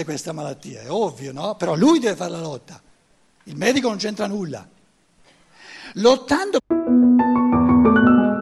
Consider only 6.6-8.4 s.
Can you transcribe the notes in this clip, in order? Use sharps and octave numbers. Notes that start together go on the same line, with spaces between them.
E4
B3
B3
B3 A5
B3 C#6
E2 D6
E2 C#6
A3 D6
F#6
B2 E6
G#3